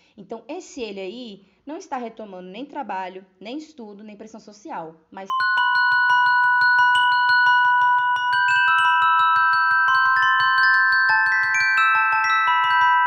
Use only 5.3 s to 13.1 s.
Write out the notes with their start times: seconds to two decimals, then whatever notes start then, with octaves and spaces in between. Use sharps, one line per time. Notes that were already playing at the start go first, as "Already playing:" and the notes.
Already playing: C6
5.40 F#6
5.57 B5 F#7
5.75 F#6
5.92 F#6
6.10 B5
6.26 F#6
6.44 F#6
6.61 F#6
6.79 B5
6.95 B5 F#7
7.12 F#6
7.29 F#6
7.46 B5
7.65 B5
7.81 B5
7.98 B5
8.16 B5
8.33 G6 F#7
8.48 G6 E7
8.56 F#7
8.68 E6
8.79 F#7
8.85 B5
9.02 E6
9.19 E6
9.36 G6
9.53 G6
9.71 G6
9.88 C6
9.95 G6
10.05 C6
10.16 A6
10.22 C6
10.40 C6 G6
10.58 G6
10.63 A6
10.74 G6
10.92 G6
11.09 A5 A6
11.26 G6
11.32 B6
11.43 G6
11.54 D7
11.60 G6
11.77 E6 E7
11.95 A5
12.12 A5
12.24 B6
12.30 E6
12.47 B5
12.64 B5
12.70 G6
12.81 B5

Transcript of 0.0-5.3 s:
Então, esse ele aí não está retomando nem trabalho, nem estudo, nem pressão social, mas